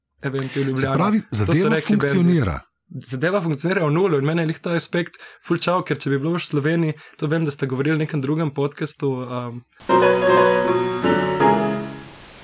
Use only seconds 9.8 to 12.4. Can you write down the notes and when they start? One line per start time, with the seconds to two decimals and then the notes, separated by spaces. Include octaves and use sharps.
9.89 B2 F#3 A#4 C5
10.02 B4 C#5
10.22 C#5
10.27 B2 F#3 C5
10.37 B4 C#5
10.64 B2 F#3
11.02 F#2 D3 F#3
11.40 C#3 E3 G#3 G#4 A#4